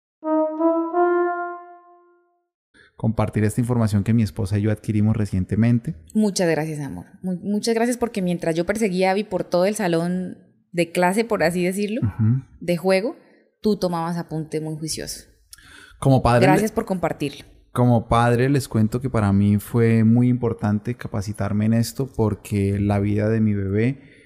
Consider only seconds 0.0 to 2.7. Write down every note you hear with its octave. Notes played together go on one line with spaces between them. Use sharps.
D#4
E4
F4